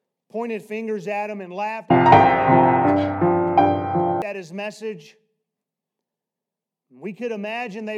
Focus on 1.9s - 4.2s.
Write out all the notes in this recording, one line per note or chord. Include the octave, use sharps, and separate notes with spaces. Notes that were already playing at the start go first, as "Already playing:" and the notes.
Already playing: C2 C3 F3 F5
A#5
C2 G5
C3 F3
G2
F3
G2 G5
F3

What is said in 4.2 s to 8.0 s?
at his message. We could imagine they